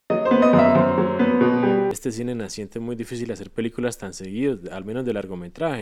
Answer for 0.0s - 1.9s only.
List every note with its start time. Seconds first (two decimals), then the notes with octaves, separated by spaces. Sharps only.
0.10 F#3 D#5
0.25 C5
0.31 B3
0.42 D#5
0.53 F#2
0.59 E5
0.75 F#2 C5
0.98 F#3
1.19 B3
1.41 B2
1.63 G3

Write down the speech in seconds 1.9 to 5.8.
este cine naciente es muy difícil hacer películas tan seguidas, al menos de largometraje.